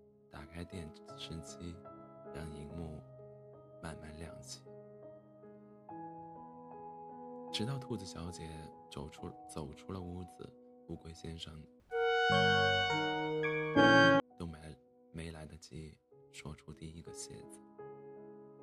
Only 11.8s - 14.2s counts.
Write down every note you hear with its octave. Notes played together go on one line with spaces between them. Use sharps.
A#4 F#5
G1 C#5 G6
D#3 A#4
C#6 D6 G#6
A#1 D3 E3 C#4 G6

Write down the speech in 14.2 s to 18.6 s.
都没没来得及说出第一个谢字。